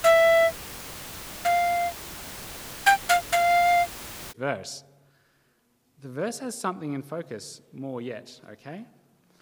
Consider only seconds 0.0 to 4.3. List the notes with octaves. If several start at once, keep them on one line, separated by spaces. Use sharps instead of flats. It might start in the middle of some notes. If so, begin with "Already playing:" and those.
E5
F5
G5
F5
F5